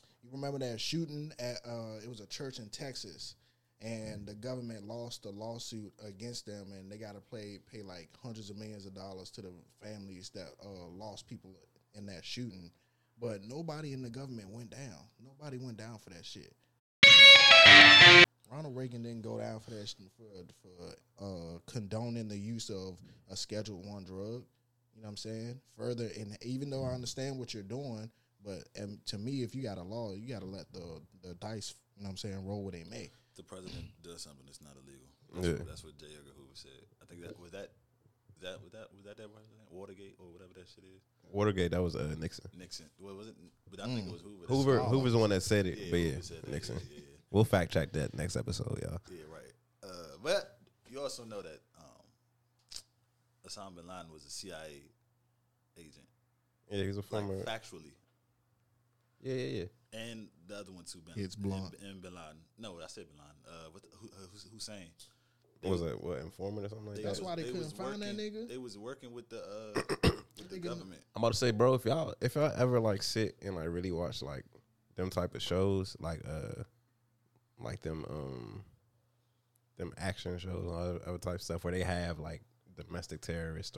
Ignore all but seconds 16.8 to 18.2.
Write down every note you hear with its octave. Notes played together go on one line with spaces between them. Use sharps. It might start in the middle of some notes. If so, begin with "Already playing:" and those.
C#5
G#5
E5
G2
A5
F3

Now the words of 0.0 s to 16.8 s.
you remember that shooting at. Uh, it was a church in Texas, and the government lost a lawsuit against them, and they got to pay pay like hundreds of millions of dollars to the families that uh, lost people in that shooting. But nobody in the government went down. Nobody went down for that shit.